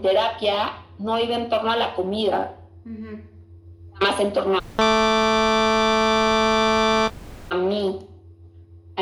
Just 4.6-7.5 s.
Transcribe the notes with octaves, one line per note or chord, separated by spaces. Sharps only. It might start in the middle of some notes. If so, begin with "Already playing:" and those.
A3 D6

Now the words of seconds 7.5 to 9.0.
a mí, a